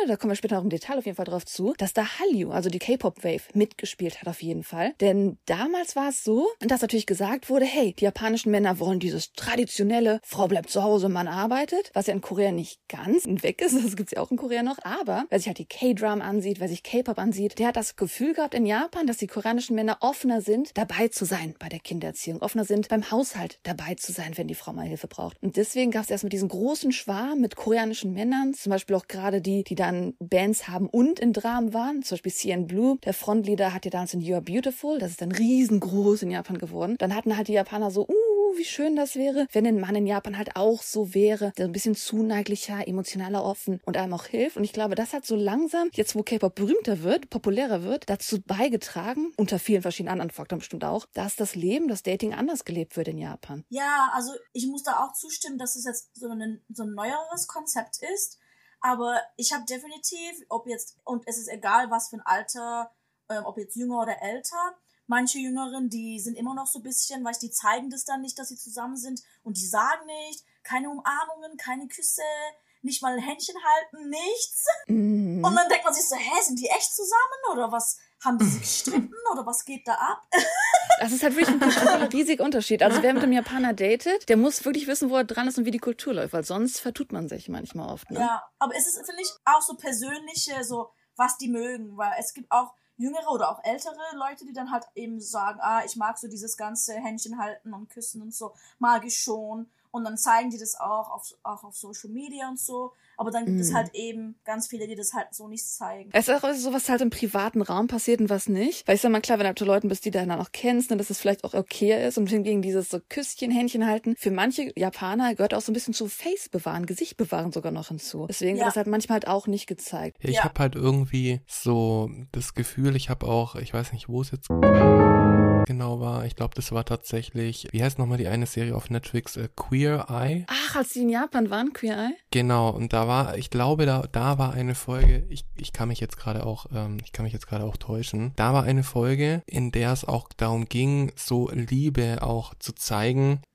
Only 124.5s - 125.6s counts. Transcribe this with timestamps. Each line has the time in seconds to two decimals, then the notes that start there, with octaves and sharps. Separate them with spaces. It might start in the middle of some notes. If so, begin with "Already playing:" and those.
Already playing: E2
124.62 G#2 C#5
124.81 D#3 G#4
124.99 G#2 A4
125.19 G#2
125.38 G#2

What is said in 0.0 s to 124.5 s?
da kommen wir später noch im Detail auf jeden Fall drauf zu, dass da Hallyu, also die K-Pop-Wave, mitgespielt hat auf jeden Fall. Denn damals war es so, dass natürlich gesagt wurde, hey, die japanischen Männer wollen dieses traditionelle, Frau bleibt zu Hause, Mann arbeitet, was ja in Korea nicht ganz weg ist, das gibt's ja auch in Korea noch, aber wer sich halt die K-Drum ansieht, wer sich K-Pop ansieht, der hat das Gefühl gehabt in Japan, dass die koreanischen Männer offener sind, dabei zu sein bei der Kindererziehung, offener sind beim Haushalt dabei zu sein, wenn die Frau mal Hilfe braucht. Und deswegen gab's erst mit diesen großen Schwarm mit koreanischen Männern, zum Beispiel auch gerade die, die dann Bands haben und in Dramen waren, zum Beispiel CN Blue, der Frontleader hat ja damals in You Are Beautiful, das ist dann riesengroß in Japan geworden. Dann hatten halt die Japaner so, uh, wie schön das wäre, wenn ein Mann in Japan halt auch so wäre, der ein bisschen zuneiglicher, emotionaler, offen und einem auch hilft. Und ich glaube, das hat so langsam, jetzt wo K-Pop berühmter wird, populärer wird, dazu beigetragen, unter vielen verschiedenen anderen Faktoren bestimmt auch, dass das Leben, das Dating anders gelebt wird in Japan. ja, also ich muss da auch zustimmen, dass es jetzt so ein, so ein neueres Konzept ist. Aber ich habe definitiv, ob jetzt, und es ist egal, was für ein Alter, ähm, ob jetzt jünger oder älter, manche Jüngeren, die sind immer noch so ein bisschen, weil die zeigen das dann nicht, dass sie zusammen sind und die sagen nicht, keine Umarmungen, keine Küsse, nicht mal ein Händchen halten, nichts. Mhm. Und dann denkt man sich so, hä, sind die echt zusammen oder was? Haben die sich gestritten oder was geht da ab? Das ist halt wirklich ein kultureller riesiger Unterschied. Also wer mit einem Japaner datet, der muss wirklich wissen, wo er dran ist und wie die Kultur läuft, weil sonst vertut man sich manchmal oft. Ne? Ja, aber es ist, finde ich, auch so persönliche, so, was die mögen, weil es gibt auch jüngere oder auch ältere Leute, die dann halt eben sagen, ah, ich mag so dieses ganze Händchen halten und küssen und so, mag ich schon. Und dann zeigen die das auch auf, auch auf Social Media und so. Aber dann gibt Mhm. es halt eben ganz viele, die das halt so nicht zeigen. Es ist auch so, was halt im privaten Raum passiert und was nicht. Weil ich sag mal, klar, wenn du mit Leuten bist, die du dann auch kennst, ne, dass es vielleicht auch okay ist und hingegen dieses so Küsschen, Händchen halten. Für manche Japaner gehört auch so ein bisschen zu Face bewahren, Gesicht bewahren sogar noch hinzu. Deswegen Ja. wird das halt manchmal halt auch nicht gezeigt. Ja, ich Ja. habe halt irgendwie so das Gefühl, ich habe auch, ich weiß nicht, wo es jetzt